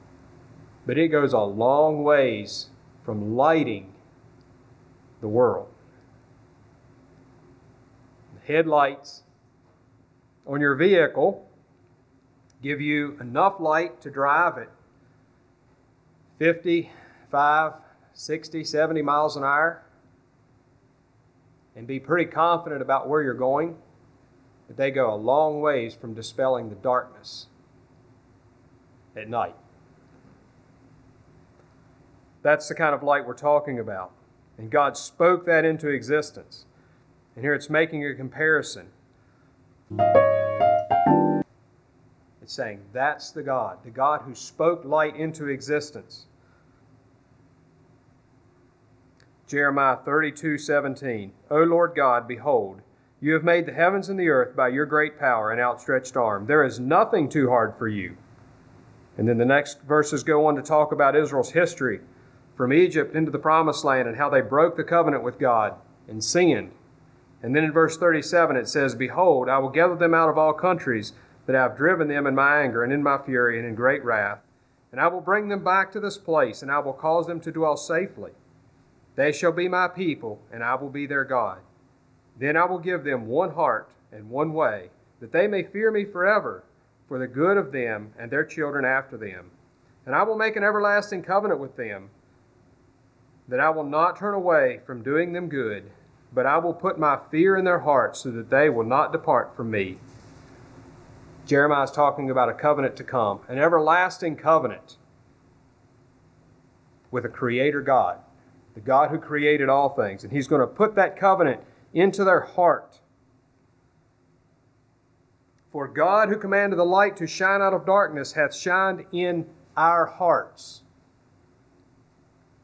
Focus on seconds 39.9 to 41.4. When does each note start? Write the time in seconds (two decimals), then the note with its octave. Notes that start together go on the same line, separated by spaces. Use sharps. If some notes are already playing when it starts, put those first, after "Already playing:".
Already playing: G#2 F3
39.99 D#5 F5
40.15 C#5 D#5
40.60 D#5 F5
40.91 F5 G5
41.06 D#3 G3 B3 D4 F4 G5 A5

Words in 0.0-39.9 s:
But it goes a long ways from lighting the world. The headlights on your vehicle give you enough light to drive at 55, 60, 70 miles an hour and be pretty confident about where you're going, but they go a long ways from dispelling the darkness at night. That's the kind of light we're talking about. And God spoke that into existence. And here it's making a comparison.